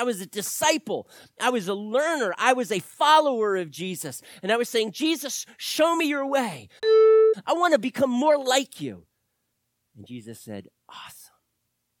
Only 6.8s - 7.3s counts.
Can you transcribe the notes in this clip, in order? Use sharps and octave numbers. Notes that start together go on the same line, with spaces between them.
A4